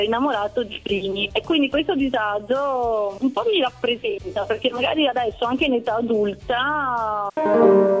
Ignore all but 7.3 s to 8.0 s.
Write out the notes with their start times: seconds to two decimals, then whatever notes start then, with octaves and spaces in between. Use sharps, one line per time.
7.37 D#4
7.45 G#3
7.54 A#3
7.62 G3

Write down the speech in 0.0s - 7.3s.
innamorato di Prini. E quindi questo disagio un po' mi rappresenta, perché magari adesso anche in età adulta